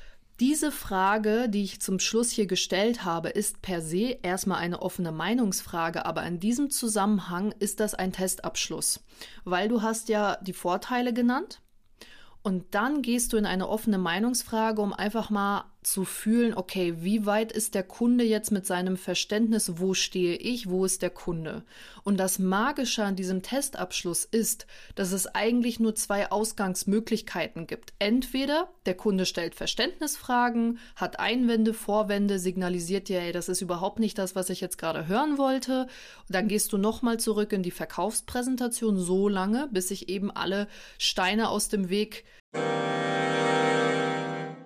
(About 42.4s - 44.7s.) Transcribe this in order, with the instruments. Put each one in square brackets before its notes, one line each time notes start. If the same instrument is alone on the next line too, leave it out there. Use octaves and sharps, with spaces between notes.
[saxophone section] D#3 E3 G3 A#3 C4 D4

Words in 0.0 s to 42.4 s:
Diese Frage, die ich zum Schluss hier gestellt habe, ist per se erstmal eine offene Meinungsfrage, aber in diesem Zusammenhang ist das ein Testabschluss, weil du hast ja die Vorteile genannt und dann gehst du in eine offene Meinungsfrage, um einfach mal zu fühlen, okay, wie weit ist der Kunde jetzt mit seinem Verständnis, wo stehe ich, wo ist der Kunde? Und das Magische an diesem Testabschluss ist, dass es eigentlich nur zwei Ausgangsmöglichkeiten gibt. Entweder der Kunde stellt Verständnisfragen, hat Einwände, Vorwände, signalisiert dir, ey, das ist überhaupt nicht das, was ich jetzt gerade hören wollte. Und dann gehst du nochmal zurück in die Verkaufspräsentation so lange, bis sich eben alle Steine aus dem Weg